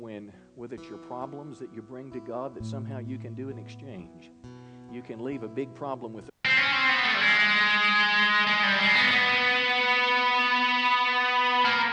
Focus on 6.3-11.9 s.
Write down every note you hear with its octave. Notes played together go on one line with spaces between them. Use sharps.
C4
C#4
C4
B3
A3
G3
G#3
G#3
G3
G#3
B3
B3
A#3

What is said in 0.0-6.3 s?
when, whether it's your problems that you bring to God, that somehow you can do an exchange. You can leave a big problem with